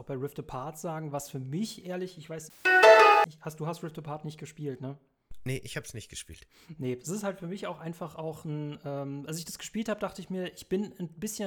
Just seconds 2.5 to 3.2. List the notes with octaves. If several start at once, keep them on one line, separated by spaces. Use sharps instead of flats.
F#4
A4 E5 A5
G#4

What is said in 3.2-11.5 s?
nicht, hast du hast Rift Apart nicht gespielt, ne? Nee, ich habe es nicht gespielt. Nee, das ist halt für mich auch einfach auch ein. Ähm, als ich das gespielt habe, dachte ich mir, ich bin ein bisschen